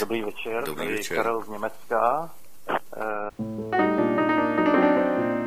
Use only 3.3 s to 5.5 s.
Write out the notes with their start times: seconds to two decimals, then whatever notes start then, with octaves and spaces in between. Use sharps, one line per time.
3.39 A2
3.58 A3
3.73 F#4
3.78 G3 D#4
3.98 A#2 D4
4.18 A#2 D#4
4.29 D#4
4.37 A#3 D4
4.58 F#3 D#4
4.66 D4
4.74 F#3 C4
4.83 D4
4.97 C4 D4
5.17 A#2